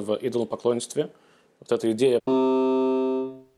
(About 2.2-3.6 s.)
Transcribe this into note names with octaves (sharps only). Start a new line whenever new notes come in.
C3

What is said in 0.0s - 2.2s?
в идолопоклонстве, вот эта идея